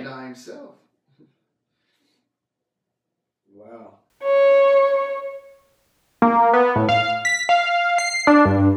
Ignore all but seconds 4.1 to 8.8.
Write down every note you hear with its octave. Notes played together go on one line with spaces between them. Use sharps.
C#5
A#3
B3
A2
F5
B6
F5
C7
D4
G2